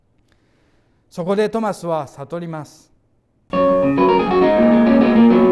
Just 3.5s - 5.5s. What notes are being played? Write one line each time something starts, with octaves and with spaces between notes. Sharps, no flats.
F#2 C#5
F#2
C#3
F#3 B4
A#4
F#2
G#4
F#2 F#4
G#3 D#4
A#2
G#3
A#2 C#4
G#3 B3
A#2 A#3
F#3 B3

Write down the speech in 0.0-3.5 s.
そこでトマスは悟ります。